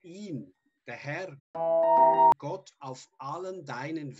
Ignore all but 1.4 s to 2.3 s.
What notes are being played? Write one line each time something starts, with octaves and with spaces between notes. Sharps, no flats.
E3
A#5
C3
A#5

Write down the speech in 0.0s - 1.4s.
ihn, der Herr